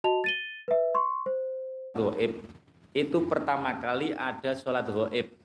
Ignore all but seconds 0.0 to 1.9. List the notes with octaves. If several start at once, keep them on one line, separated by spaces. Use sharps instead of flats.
F#4 D#5 A5 F7
A6 D#7 G7
B4 E5
C6 C#6
C5